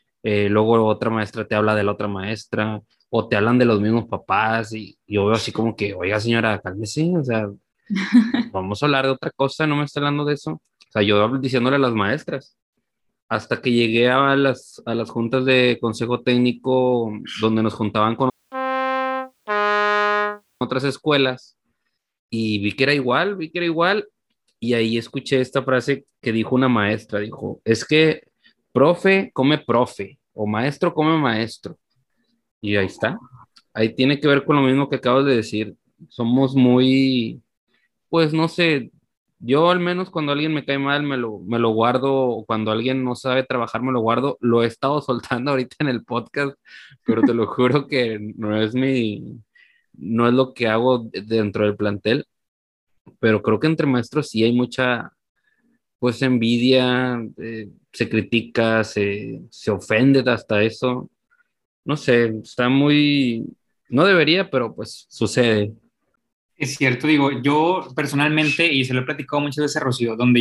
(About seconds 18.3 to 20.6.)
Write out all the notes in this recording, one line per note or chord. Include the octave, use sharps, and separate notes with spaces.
C4
G#3